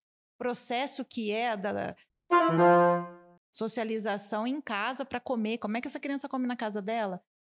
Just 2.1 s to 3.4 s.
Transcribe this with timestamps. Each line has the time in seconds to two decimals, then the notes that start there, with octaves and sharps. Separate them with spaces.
2.31 F4
2.40 E4
2.49 E3
2.58 F3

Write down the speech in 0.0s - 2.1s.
processo que é da,